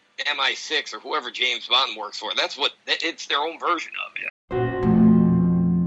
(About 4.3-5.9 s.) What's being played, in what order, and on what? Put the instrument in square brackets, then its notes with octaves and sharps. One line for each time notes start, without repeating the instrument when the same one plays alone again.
[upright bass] F#2 B3 [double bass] A#2 [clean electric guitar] F#4 C5
[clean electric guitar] F2 F3 [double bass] B2 [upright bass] A3